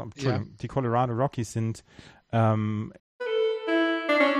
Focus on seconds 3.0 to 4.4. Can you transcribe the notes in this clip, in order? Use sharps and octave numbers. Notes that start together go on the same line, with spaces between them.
B4
A4
E4
D4
C#4